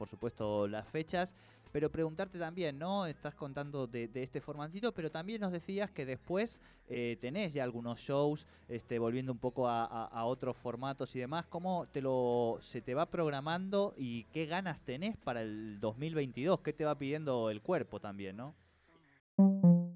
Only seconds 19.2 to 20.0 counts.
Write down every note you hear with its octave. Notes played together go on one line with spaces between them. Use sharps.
G3
F3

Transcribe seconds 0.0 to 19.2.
por supuesto las fechas, pero preguntarte también, ¿no? Estás contando de, de este formatito, pero también nos decías que después eh, tenés ya algunos shows, este, volviendo un poco a, a- a otros formatos y demás, ¿cómo te lo se te va programando y qué ganas tenés para el 2022? ¿Qué te va pidiendo el cuerpo también, no?